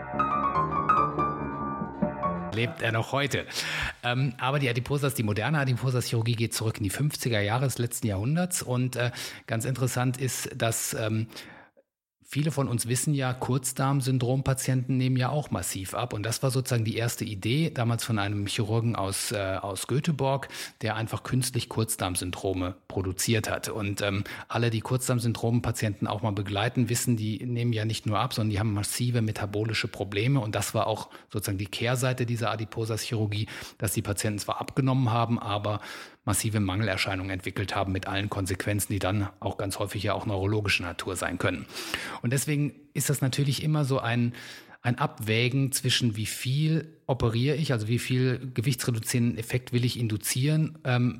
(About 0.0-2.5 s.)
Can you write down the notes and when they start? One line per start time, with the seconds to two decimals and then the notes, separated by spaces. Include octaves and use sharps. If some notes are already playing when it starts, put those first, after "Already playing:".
Already playing: C2
0.13 C#2
0.19 D#6
0.31 C#2 D6
0.43 C#6
0.55 D#2 C6
0.72 D6
0.76 D#2 C#6
0.89 D#6
0.97 D2 D6
1.18 D2 D6
1.39 C#2
1.60 C#2
1.81 C2
2.02 C2
2.23 F2 C#6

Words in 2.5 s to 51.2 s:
lebt er noch heute. Ähm, aber die Adiposas, die moderne Adiposas-Chirurgie geht zurück in die 50er Jahre des letzten Jahrhunderts und äh, ganz interessant ist, dass ähm, Viele von uns wissen ja, Kurzdarmsyndrom-Patienten nehmen ja auch massiv ab. Und das war sozusagen die erste Idee, damals von einem Chirurgen aus, äh, aus Göteborg, der einfach künstlich Kurzdarmsyndrome produziert hat. Und ähm, alle, die Kurzdarmsyndrom-Patienten auch mal begleiten, wissen, die nehmen ja nicht nur ab, sondern die haben massive metabolische Probleme. Und das war auch sozusagen die Kehrseite dieser Adiposas-Chirurgie, dass die Patienten zwar abgenommen haben, aber massive Mangelerscheinungen entwickelt haben mit allen Konsequenzen, die dann auch ganz häufig ja auch neurologischer Natur sein können. Und deswegen ist das natürlich immer so ein, ein Abwägen zwischen wie viel operiere ich, also wie viel gewichtsreduzierenden Effekt will ich induzieren. Ähm,